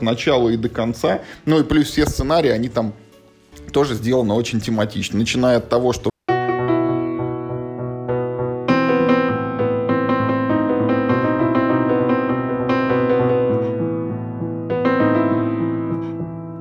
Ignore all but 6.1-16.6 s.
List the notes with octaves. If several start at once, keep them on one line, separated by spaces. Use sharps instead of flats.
B2 F#4
F#4
B2
E4
B2
B2
B2
B2
B2 B3
B2
E3 C4
B3
E3
C4
A2 C4
A2 B3
E3 C4
C4
A2
C4
A2 D#4
B3
A2
C4
B2 C4
D#4
B2 E4
C4
B2 D#4
B3
B2
C4
B2 C4
B3
B2
C4
B2 B3
B3
B2
B3
A2
E3
A2
E3
E3 B3
C4
A2 D#4
E4
A2
E3
E3
E3